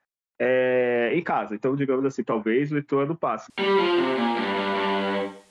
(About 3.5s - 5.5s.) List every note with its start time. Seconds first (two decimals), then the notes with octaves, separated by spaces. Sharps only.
3.59 G3
3.78 F3
3.98 C3
4.17 A#2
4.36 G2
4.56 G2
4.75 G2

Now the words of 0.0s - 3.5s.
é, em casa. Então, digamos assim, talvez o Ituano passe.